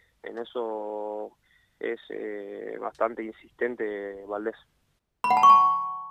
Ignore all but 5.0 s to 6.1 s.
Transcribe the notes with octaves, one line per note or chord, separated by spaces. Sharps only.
B5
F#5
A5
C#6
A5